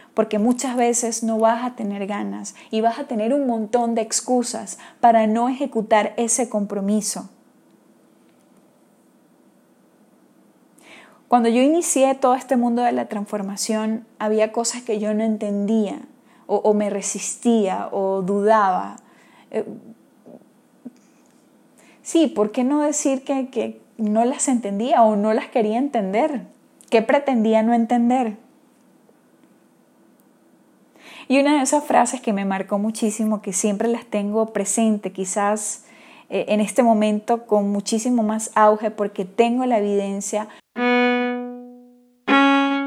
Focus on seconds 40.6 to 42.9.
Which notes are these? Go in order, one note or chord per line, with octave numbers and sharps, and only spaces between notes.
B3
C#4